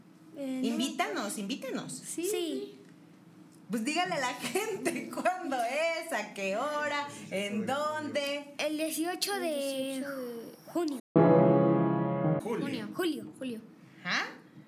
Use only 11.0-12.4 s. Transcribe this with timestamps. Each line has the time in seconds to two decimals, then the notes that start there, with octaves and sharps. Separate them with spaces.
11.16 C#3 E3 F3 G#3 C#4
12.24 D#3